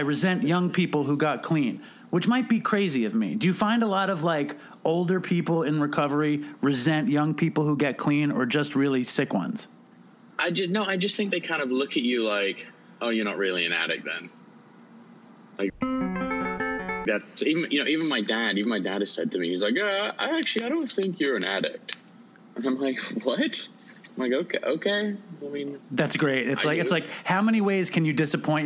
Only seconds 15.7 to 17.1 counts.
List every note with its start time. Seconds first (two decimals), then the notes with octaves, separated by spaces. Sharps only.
15.82 C4
16.01 F#3
16.16 C5
16.21 C4
16.31 A4
16.41 F#3 A4
16.60 C4 A4
16.79 F#3
16.89 A4